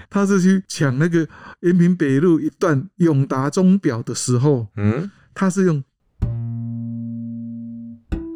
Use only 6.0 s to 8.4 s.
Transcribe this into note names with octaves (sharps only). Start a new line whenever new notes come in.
A#2
E4